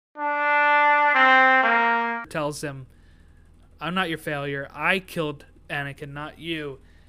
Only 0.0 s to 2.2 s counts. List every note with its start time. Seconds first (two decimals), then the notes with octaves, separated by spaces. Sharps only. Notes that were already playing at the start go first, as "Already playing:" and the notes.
0.18 D4
1.15 C4
1.63 A#3